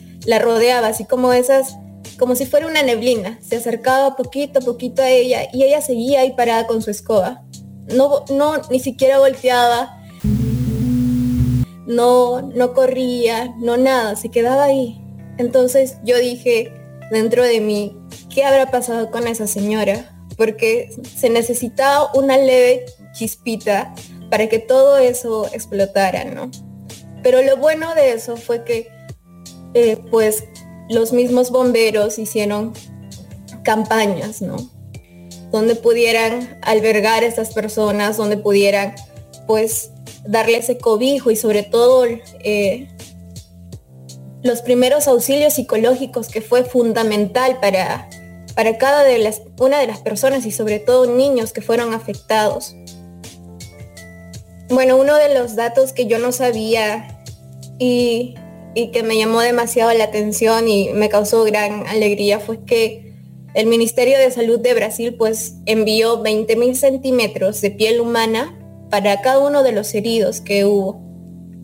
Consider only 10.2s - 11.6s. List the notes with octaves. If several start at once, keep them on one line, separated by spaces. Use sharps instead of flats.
C#2 B2 G#3
A3
B3
A3
B3
C#2 B2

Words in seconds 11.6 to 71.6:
no, no corría, no nada, se quedaba ahí. Entonces yo dije dentro de mí, ¿qué habrá pasado con esa señora? Porque se necesitaba una leve chispita para que todo eso explotara, ¿no? Pero lo bueno de eso fue que eh, pues los mismos bomberos hicieron campañas, ¿no? Donde pudieran albergar a estas personas, donde pudieran pues darle ese cobijo y sobre todo eh, los primeros auxilios psicológicos que fue fundamental para, para cada de las, una de las personas y sobre todo niños que fueron afectados. Bueno, uno de los datos que yo no sabía y, y que me llamó demasiado la atención y me causó gran alegría fue que el Ministerio de Salud de Brasil pues envió 20.000 centímetros de piel humana para cada uno de los heridos que hubo.